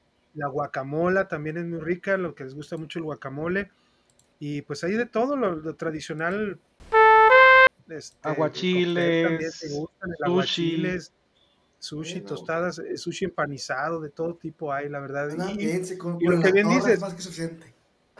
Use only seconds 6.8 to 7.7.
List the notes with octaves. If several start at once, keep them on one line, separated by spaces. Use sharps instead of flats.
A4
C5